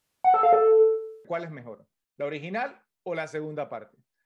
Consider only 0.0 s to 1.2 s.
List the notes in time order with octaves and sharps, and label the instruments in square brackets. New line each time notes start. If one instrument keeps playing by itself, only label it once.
[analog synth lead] F#5
A4
F5
A4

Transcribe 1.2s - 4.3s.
cuál es mejor, la original o la segunda parte.